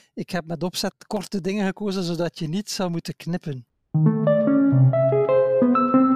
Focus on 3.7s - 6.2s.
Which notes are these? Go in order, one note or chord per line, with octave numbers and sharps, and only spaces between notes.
D#3
A3
D5
C#4
C3
E5
G#4
C5
B3
E6
C4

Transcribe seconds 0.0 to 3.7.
ik heb met opzet korte dingen gekozen, zodat je niet zou moeten knippen.